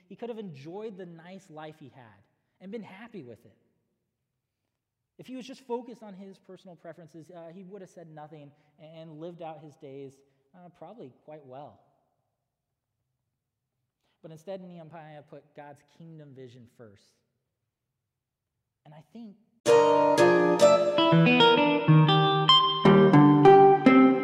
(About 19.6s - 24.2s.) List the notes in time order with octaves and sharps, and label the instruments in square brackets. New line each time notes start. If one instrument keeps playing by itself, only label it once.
[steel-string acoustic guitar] G2 D3 A#4 D#5 A#5
F3 D4 G#4
A3 D5 E5
[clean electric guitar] E4
E3
B3
A#4
D4
D#3
G4
C6
[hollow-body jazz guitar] D#2 G3
D3
G4
C4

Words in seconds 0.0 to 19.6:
He could have enjoyed the nice life he had and been happy with it. If he was just focused on his personal preferences, uh, he would have said nothing and lived out his days uh, probably quite well. But instead, Nehemiah put God's kingdom vision first. And I think